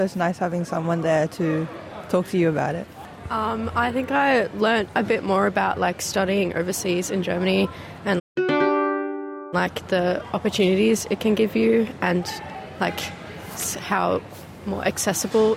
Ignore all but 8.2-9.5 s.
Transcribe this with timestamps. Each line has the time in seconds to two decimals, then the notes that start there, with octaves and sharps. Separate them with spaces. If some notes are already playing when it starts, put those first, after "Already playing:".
8.37 F#4
8.49 D4
8.60 G4